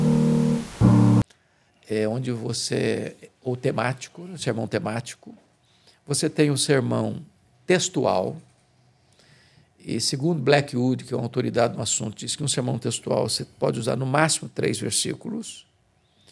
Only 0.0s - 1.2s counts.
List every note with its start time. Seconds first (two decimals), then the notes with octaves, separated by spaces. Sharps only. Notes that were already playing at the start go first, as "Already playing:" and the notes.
Already playing: D#3 G3 A#3
0.81 A#2 F#3 A3 D4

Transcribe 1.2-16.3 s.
é onde você, ou temático, um sermão temático. Você tem o sermão textual, e segundo Blackwood, que é uma autoridade no assunto, diz que um sermão textual você pode usar no máximo três versículos.